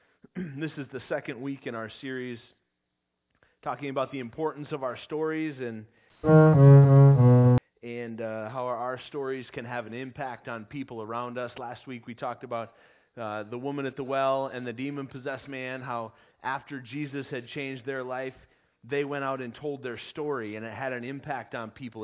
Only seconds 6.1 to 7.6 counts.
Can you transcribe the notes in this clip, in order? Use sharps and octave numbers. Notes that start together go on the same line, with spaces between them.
D#3
C#3
C#3
B2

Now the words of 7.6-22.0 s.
and uh, how our stories can have an impact on people around us. Last week we talked about uh, the woman at the well and the demon possessed man, how after Jesus had changed their life, they went out and told their story, and it had an impact on people.